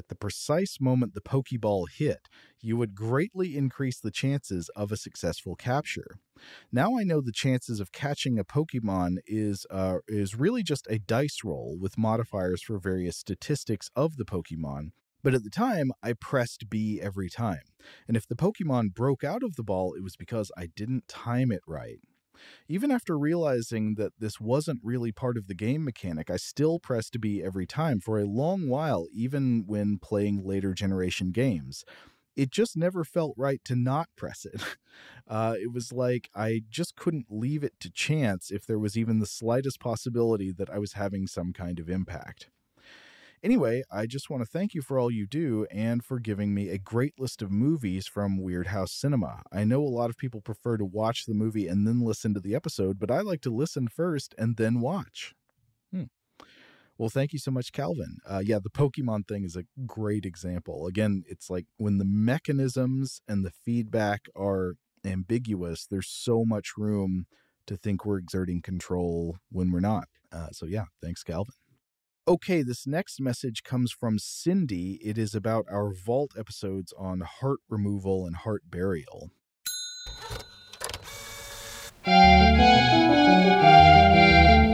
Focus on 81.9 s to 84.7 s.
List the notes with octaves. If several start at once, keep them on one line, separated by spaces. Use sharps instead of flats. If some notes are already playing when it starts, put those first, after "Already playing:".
F#3 F5 G5
D2
A3
B3 F#5 G#5
B2
E4
D4 F#5 G#5
F#3
G4
D#3 F5 G5
E2
G3
E3 F5 G5
D2
A3